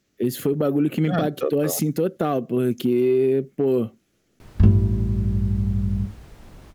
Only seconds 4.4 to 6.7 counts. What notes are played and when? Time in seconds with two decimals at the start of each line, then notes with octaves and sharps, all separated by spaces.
4.60 A1 G2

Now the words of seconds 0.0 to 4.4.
Esse foi o bagulho que me Ah, impactou total. assim total, porque, pô,